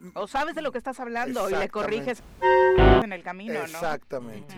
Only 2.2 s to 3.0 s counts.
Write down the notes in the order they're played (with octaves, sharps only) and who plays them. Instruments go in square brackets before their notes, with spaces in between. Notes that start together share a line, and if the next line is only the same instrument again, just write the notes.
[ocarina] F#4 [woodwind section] C5 A#5
[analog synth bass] G#1 [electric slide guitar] C3 E3 [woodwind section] G3 F4 F#5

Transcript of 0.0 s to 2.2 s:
O sabes de lo que estás hablando y le corriges